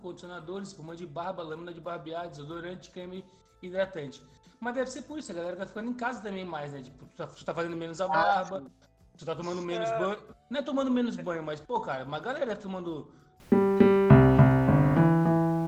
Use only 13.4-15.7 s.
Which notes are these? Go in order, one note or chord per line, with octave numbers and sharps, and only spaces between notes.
G3
G3
C2
C2
G1
E3
E3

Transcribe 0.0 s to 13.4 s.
condicionadores, espuma de barba, lâmina de barbear, desodorante, creme hidratante. Mas deve ser por isso, a galera tá ficando em casa também mais, né? Tipo, tu tá, tu tá fazendo menos a ah, barba, tu tá tomando menos é... banho. Não é tomando menos banho, mas, pô, cara, uma galera tá tomando.